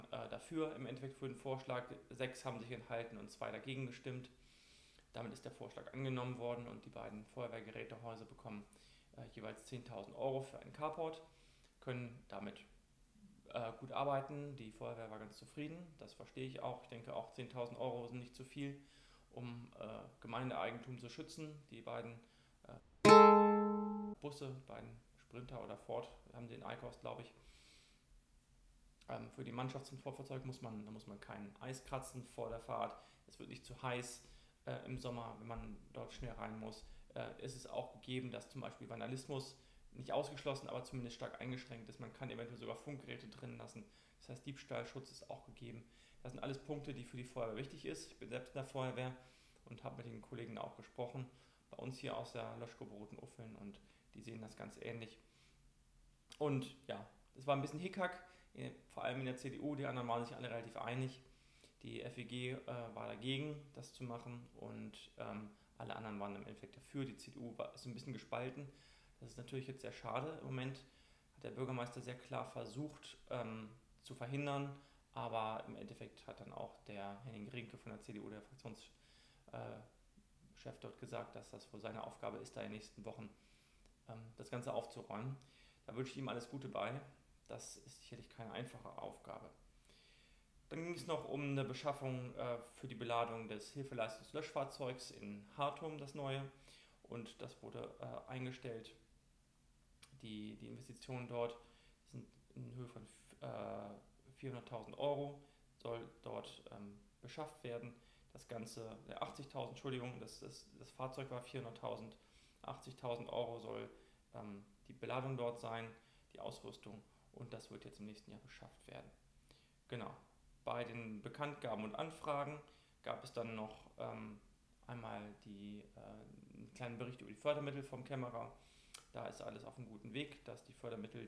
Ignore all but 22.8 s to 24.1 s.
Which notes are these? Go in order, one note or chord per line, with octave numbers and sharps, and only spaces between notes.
G#3 A4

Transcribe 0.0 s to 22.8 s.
äh, dafür im Endeffekt für den Vorschlag, sechs haben sich enthalten und zwei dagegen gestimmt. Damit ist der Vorschlag angenommen worden und die beiden Feuerwehrgerätehäuser bekommen äh, jeweils 10.000 Euro für einen Carport, können damit äh, gut arbeiten. Die Feuerwehr war ganz zufrieden, das verstehe ich auch. Ich denke auch 10.000 Euro sind nicht zu viel, um äh, Gemeindeeigentum zu schützen. Die beiden äh,